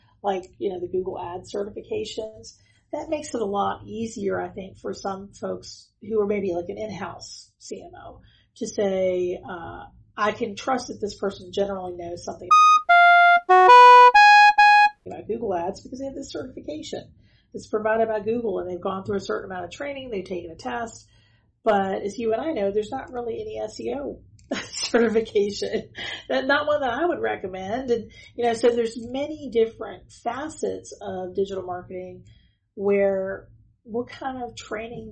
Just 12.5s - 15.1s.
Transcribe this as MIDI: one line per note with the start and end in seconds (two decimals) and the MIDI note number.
12.51 12.76 87
12.89 13.36 77
13.50 13.67 66
13.68 14.08 71
14.15 14.49 80
14.58 14.85 80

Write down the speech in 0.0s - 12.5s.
like, you know, the Google Ads certifications. That makes it a lot easier, I think, for some folks who are maybe like an in-house CMO to say, uh, I can trust that this person generally knows something